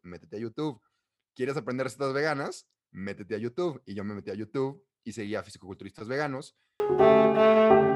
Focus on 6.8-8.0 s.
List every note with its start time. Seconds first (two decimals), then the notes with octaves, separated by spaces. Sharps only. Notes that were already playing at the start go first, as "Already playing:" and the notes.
Already playing: G#4
6.89 F#4
6.99 A3 G4
7.36 A3
7.70 G4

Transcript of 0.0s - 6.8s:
Métete a YouTube. ¿Quieres aprender recetas veganas? Métete a YouTube. Y yo me metí a YouTube y seguía fisicoculturistas veganos